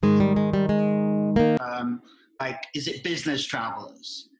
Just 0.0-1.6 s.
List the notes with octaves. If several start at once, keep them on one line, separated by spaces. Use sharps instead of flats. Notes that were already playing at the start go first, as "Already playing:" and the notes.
G#2 D#3 G#3
G3
G#3
G3
G#3
D#3 A#3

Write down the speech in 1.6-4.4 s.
Um, like, is it business travelers?